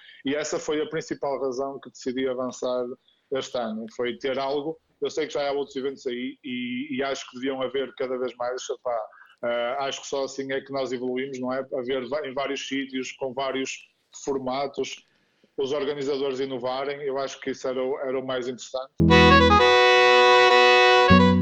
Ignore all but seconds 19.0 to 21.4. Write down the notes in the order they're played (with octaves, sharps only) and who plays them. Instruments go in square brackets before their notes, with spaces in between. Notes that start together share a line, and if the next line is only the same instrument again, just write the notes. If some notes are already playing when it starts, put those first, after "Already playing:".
Already playing: [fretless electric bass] E2 E3 G#3
[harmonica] F#4 B4
C#5
B4
G#4
F#4 B4
F#4 B4
[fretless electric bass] F#2 F#3 B3 [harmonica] C#5
[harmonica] B4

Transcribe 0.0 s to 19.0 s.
E essa foi a principal razão que decidi avançar este ano, foi ter algo, eu sei que já há outros eventos aí e, e acho que deviam haver cada vez mais, uh, acho que só assim é que nós evoluímos, não é? Haver em vários sítios, com vários formatos, os organizadores inovarem, eu acho que isso era o, era o mais interessante.